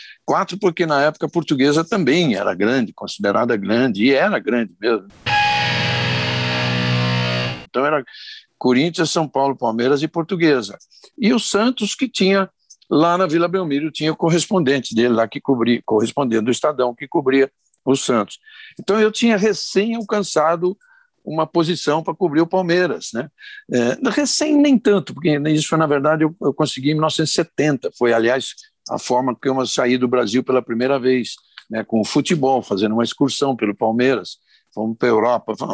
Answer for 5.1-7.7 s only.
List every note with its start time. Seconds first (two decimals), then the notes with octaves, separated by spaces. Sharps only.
5.27 B1 G#5